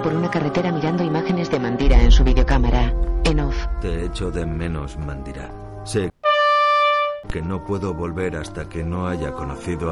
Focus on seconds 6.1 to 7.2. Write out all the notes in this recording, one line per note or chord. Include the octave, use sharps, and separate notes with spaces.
D5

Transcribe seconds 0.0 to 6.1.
por una carretera mirando imágenes de Mandira en su videocámara. En off. Te echo de menos, Mandira. Sé